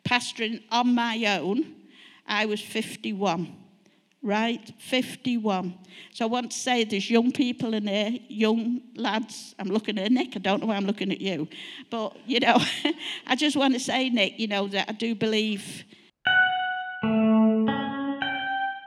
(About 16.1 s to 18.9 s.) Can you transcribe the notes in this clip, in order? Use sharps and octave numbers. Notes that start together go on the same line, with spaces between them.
F#5
A3
C#4
G5